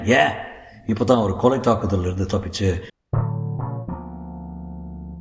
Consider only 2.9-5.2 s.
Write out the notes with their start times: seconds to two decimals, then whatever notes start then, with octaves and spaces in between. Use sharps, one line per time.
3.13 A2 D3 F#3 G3
3.58 A#2 C#3 F3 A3
3.87 D2 F3 A#3 B3